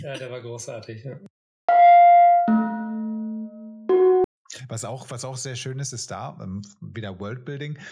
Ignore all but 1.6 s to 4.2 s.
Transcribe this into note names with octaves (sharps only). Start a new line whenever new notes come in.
F5
A3
F#4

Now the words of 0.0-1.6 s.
Ja, der war großartig, ja.